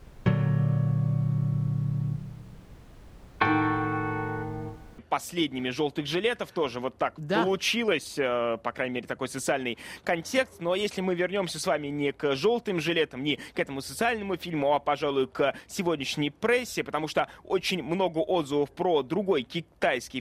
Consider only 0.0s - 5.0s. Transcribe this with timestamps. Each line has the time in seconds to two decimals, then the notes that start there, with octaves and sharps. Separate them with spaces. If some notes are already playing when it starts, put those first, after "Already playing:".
0.26 A#2 D3 F#3
3.41 A2 D#3 F#4 A4 G5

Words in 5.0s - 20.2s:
последними желтых жилетов тоже. Вот так да. получилось, э, по крайней мере, такой социальный контекст. Но если мы вернемся с вами не к желтым жилетам, не к этому социальному фильму, а, пожалуй, к сегодняшней прессе, потому что очень много отзывов про другой китайский